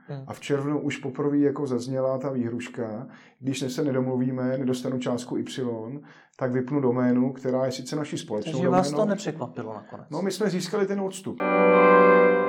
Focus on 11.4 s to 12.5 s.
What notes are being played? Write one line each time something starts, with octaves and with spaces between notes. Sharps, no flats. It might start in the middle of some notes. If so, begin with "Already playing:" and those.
Already playing: G2 F#3 B3 D4
C5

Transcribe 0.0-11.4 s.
Hmm. A v červnu už poprvé jako zazněla ta výhruška, když se nedomluvíme, nedostanu částku Y, tak vypnu doménu, která je sice naší společnou Takže vás to nepřekvapilo nakonec. No, my jsme získali ten odstup.